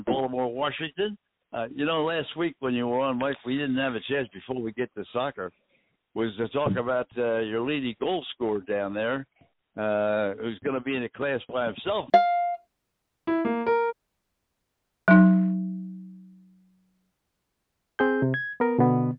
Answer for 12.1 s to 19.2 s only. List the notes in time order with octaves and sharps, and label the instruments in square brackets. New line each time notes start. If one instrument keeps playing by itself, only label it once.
[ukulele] F5
[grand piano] E4
A#3
A#4
[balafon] F#3 D#4
[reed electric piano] C4 G#4 G6
C3
G#6
B3 A#4
B2 D3 B3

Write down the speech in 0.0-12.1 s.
Baltimore, Washington. Uh, you know, last week when you were on, Mike, we didn't have a chance before we get to soccer, was to talk about uh, your leading goal scorer down there, uh, who's going to be in the class by himself.